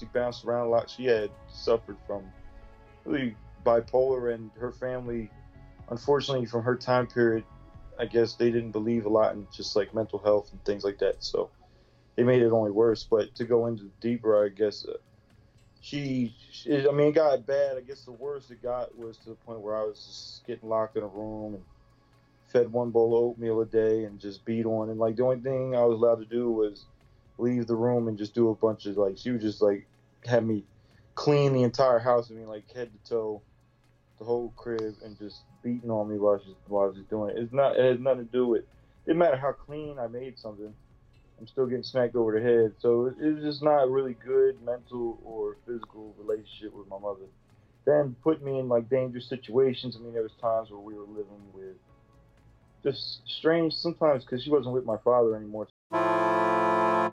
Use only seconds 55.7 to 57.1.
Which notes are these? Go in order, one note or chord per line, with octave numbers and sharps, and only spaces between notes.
A2 F3 A3 E4 F4